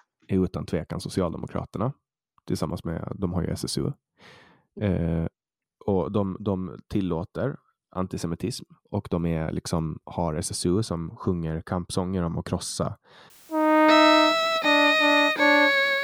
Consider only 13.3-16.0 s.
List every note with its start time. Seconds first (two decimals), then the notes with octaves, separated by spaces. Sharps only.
13.52 D#4
13.89 E5
14.64 D4 D#5
15.01 D4
15.39 D4 C#5